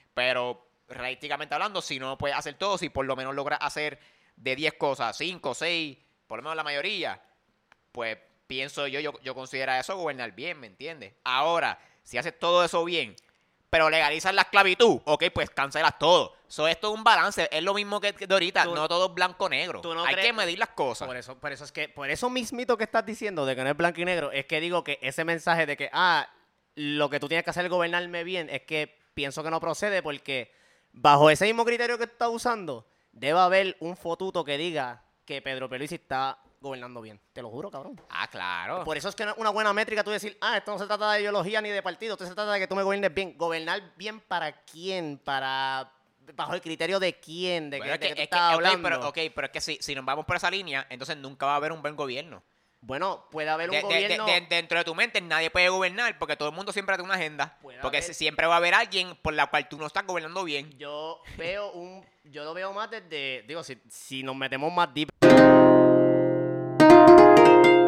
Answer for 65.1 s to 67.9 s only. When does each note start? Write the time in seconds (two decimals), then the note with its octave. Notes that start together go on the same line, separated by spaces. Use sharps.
65.22 C3 F3 G#3 D#4
65.30 C4
65.37 D#4
66.80 D#4
66.90 F4
67.07 F4
67.18 G#4
67.37 A#4
67.45 C5
67.64 F5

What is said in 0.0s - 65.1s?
Pero realísticamente hablando, si no puedes hacer todo, si por lo menos logras hacer de 10 cosas, 5, 6, por lo menos la mayoría, pues pienso yo, yo, yo considero eso gobernar bien, ¿me entiendes? Ahora, si haces todo eso bien, pero legalizas la esclavitud, ok, pues cancelas todo. So, esto es un balance, es lo mismo que de ahorita, Tú- no todo es blanco-negro. tú no Hay que medir las cosas. Por eso, por eso es que, por eso mismito que estás diciendo de que no es blanco y negro, es que digo que ese mensaje de que, ah, lo que tú tienes que hacer es gobernarme bien, es que pienso que no procede porque bajo ese mismo criterio que estás usando, debe haber un fotuto que diga que Pedro Peluisi está gobernando bien. Te lo juro, cabrón. Ah, claro. Por eso es que no es una buena métrica tú decir, ah, esto no se trata de ideología ni de partido, esto se trata de que tú me gobiernes bien. ¿Gobernar bien para quién? Para bajo el criterio de quién, de, Bueno, de que- tú es que- estás hablando. pero, ok, pero es que si, si nos vamos por esa línea, entonces nunca va a haber un buen gobierno. Bueno, puede haber un De- de- de- gobierno... de- dentro de tu mente nadie puede gobernar porque todo el mundo siempre tiene una agenda. Puede Porque haber- siempre va a haber alguien por la cual tú no estás gobernando bien. Yo veo un, yo lo veo más desde, digo, si, si nos metemos más deep